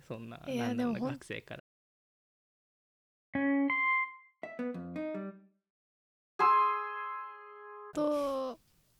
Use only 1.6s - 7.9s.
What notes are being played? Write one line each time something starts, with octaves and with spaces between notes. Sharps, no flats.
C#4
C6
E5
B3
F2
D#4
G3
G#4 G#5 C6 E6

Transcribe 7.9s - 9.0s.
あと